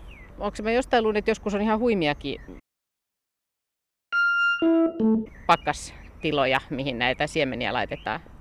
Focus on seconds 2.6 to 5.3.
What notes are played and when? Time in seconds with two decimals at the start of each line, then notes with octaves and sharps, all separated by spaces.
4.13 F6
4.62 E4
5.00 A3